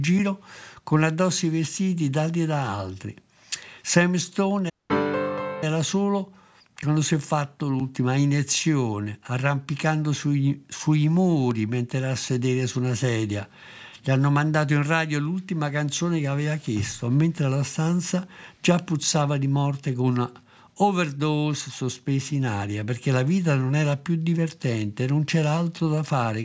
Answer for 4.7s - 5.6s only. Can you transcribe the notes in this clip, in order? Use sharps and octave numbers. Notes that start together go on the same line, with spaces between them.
G2 D3 G3 D4 A4
C5
C5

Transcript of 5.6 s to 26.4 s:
era solo quando si è fatto l'ultima iniezione, arrampicando sui, sui muri mentre era a sedere su una sedia. Gli hanno mandato in radio l'ultima canzone che aveva chiesto, mentre la stanza già puzzava di morte con una overdose sospesi in aria perché la vita non era più divertente, non c'era altro da fare